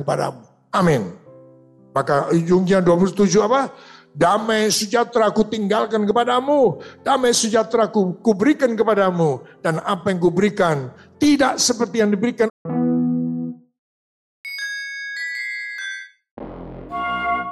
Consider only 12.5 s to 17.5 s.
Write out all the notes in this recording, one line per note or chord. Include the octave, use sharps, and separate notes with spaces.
E3 B3
C#7
G#6
B6
C7
G6
F1
B1 F5 C#6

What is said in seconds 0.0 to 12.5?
kepadamu. Amin. Maka ujungnya 27 apa? Damai sejahtera ku tinggalkan kepadamu. Damai sejahtera ku kuberikan kepadamu. Dan apa yang kuberikan tidak seperti yang diberikan